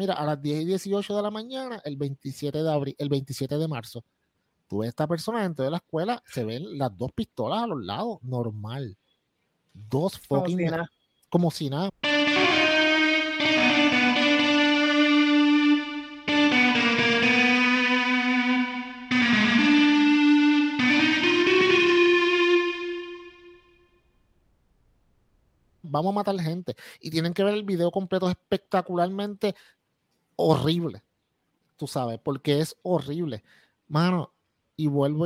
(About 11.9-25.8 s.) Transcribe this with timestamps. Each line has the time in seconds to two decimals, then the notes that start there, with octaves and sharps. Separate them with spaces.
12.04 D4
12.28 D4
12.36 F#4
12.44 F4
12.51 D#4
13.40 D4
13.45 D#4
13.57 B3
13.70 D4
13.92 B3
14.16 D4
14.39 D4
16.29 D4
16.52 B3
16.76 A#3
16.99 A#3
17.23 B3
19.12 B3
19.22 A#3
19.33 G#3
19.45 A#3
19.59 D4
20.79 B3
20.90 D4
21.00 D#4
21.24 F4
21.47 F#4
21.61 F#4
21.71 F4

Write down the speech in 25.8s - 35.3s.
vamos a matar gente. Y tienen que ver el video completo espectacularmente horrible. Tú sabes, porque es horrible. Mano, y vuelvo